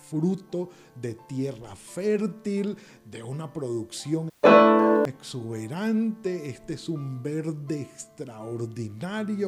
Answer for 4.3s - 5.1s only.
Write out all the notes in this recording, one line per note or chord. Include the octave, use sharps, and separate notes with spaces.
D3 A3 E4 B4 D5
D3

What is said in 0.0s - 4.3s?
fruto, de tierra fértil, de una producción